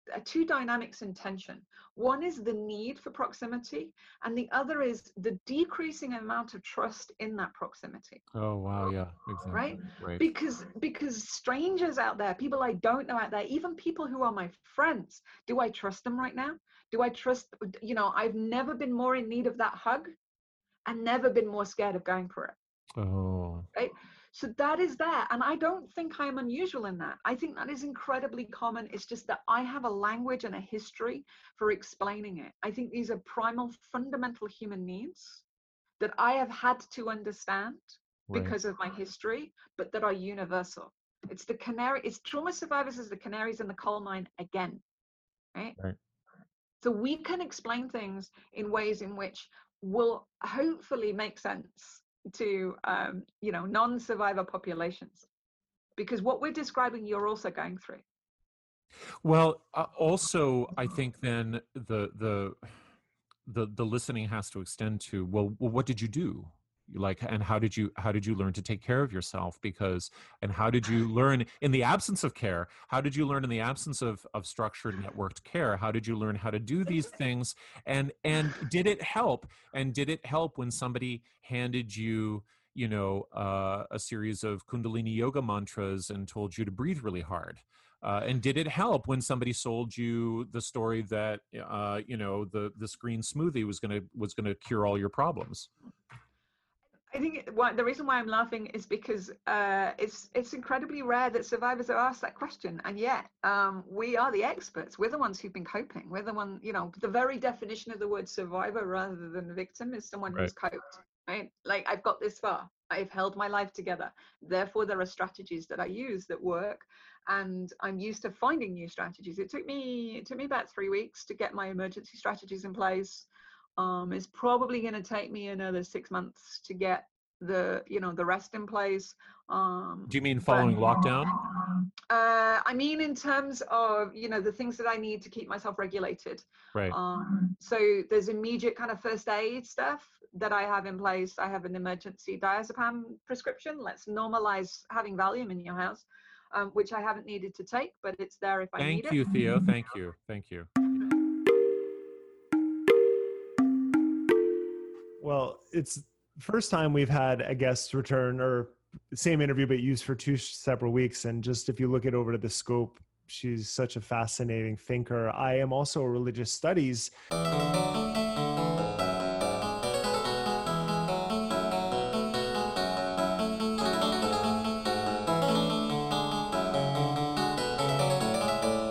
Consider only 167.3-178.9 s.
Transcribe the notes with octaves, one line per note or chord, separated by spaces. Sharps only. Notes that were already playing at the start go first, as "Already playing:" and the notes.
E2 D5
E5
D3
E5
F#3 D5
A3
A3 E5
D3
E3
G#2
F#2 E5
F#2
G#2 D5
G#3
B2 D5
C#5
G#3 B4
A4
B2 F#4
G#3
E2 E4
G#3
F#3
A3
F#2 E4
F#3
B2
A3
B2 F#4
G#3
F#2 F#4
F#2
F#2 E4
A3
A3
G#4
F#2 F#4
E4
A3 D4
F#4
G#2 A4
G#4
A3
A3
G#2 F#4
G#2
E3 E4
C#4
A3
D4
A3
D3
G#3 D4
G#3
F#2 E4
C#3
D3
D3
G#3 F#4
B2 B4
C#3 A4
E5
F#3 D5
C#5
A2 C#5
D5
G#3
E5
A2 D5